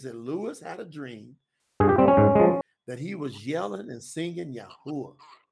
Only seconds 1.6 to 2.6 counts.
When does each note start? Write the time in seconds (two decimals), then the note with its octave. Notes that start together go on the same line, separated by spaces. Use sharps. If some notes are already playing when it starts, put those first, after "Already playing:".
1.80 G2 G#4
1.89 G4
1.98 G3 C4
2.08 C#4
2.17 G#2
2.35 F3 G#3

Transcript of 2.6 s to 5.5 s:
that he was yelling and singing Yahuwah